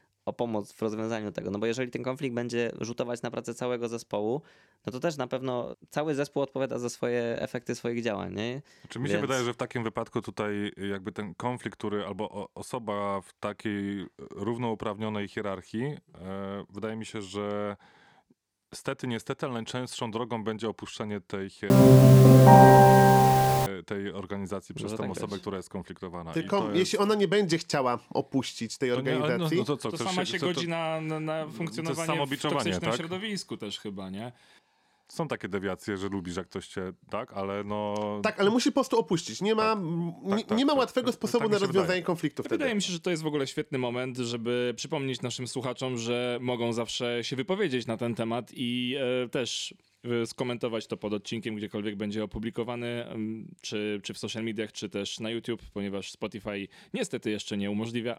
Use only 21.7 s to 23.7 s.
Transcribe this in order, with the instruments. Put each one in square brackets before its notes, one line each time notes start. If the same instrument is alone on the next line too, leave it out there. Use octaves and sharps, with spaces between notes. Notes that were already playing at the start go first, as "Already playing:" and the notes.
Already playing: [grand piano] C3 G3 C4
C3
C3
C4
G3 G5 A#5